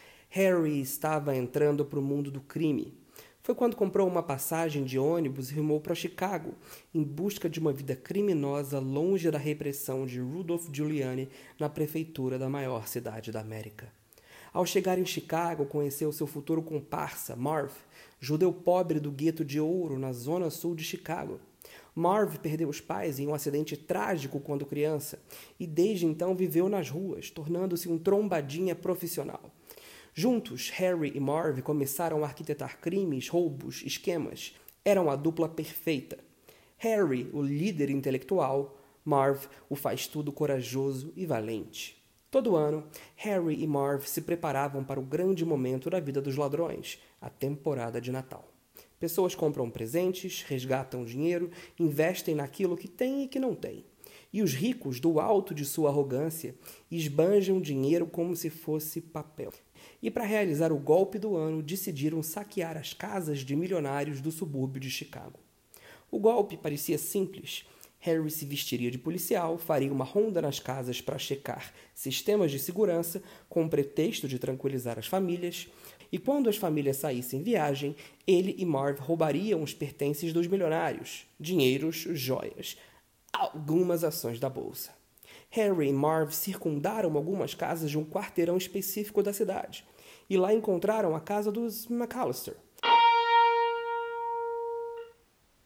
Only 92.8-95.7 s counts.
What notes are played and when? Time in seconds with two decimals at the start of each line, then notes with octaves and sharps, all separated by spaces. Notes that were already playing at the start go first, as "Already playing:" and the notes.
92.85 A#4 A#5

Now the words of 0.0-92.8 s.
Harry estava entrando para o mundo do crime. Foi quando comprou uma passagem de ônibus e rumou para Chicago, em busca de uma vida criminosa longe da repressão de Rudolph Giuliani na prefeitura da maior cidade da América. Ao chegar em Chicago, conheceu seu futuro comparsa, Marv, judeu pobre do gueto de Ouro, na zona sul de Chicago. Marv perdeu os pais em um acidente trágico quando criança e desde então viveu nas ruas, tornando-se um trombadinha profissional. Juntos, Harry e Marv começaram a arquitetar crimes, roubos, esquemas. Eram a dupla perfeita. Harry, o líder intelectual, Marv, o faz-tudo corajoso e valente. Todo ano, Harry e Marv se preparavam para o grande momento da vida dos ladrões, a temporada de Natal. Pessoas compram presentes, resgatam dinheiro, investem naquilo que têm e que não têm. E os ricos, do alto de sua arrogância, esbanjam dinheiro como se fosse papel e, para realizar o golpe do ano, decidiram saquear as casas de milionários do subúrbio de Chicago. O golpe parecia simples. Harry se vestiria de policial, faria uma ronda nas casas para checar sistemas de segurança, com o pretexto de tranquilizar as famílias, e quando as famílias saíssem em viagem, ele e Marv roubariam os pertences dos milionários, dinheiros, joias, algumas ações da bolsa. Harry e Marv circundaram algumas casas de um quarteirão específico da cidade, e lá encontraram a casa dos McAllister.